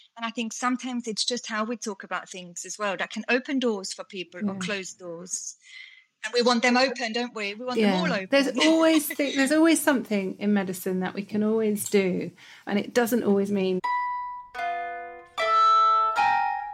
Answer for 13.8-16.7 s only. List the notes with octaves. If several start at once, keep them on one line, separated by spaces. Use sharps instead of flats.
B5
B3 F4
A4 E5 D6
G5 G#5 A#5 F6